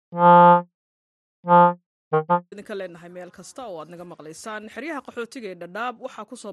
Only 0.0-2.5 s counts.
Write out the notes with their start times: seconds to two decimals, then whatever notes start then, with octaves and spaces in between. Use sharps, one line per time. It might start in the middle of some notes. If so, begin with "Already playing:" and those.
0.15 F3
1.46 F3
2.13 D#3
2.30 F3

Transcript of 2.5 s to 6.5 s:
idinka leenahay meel kasta oo aad naga maqlaysaan. Xeryaha qaxootiga ee dhadhaab waxaa ku soo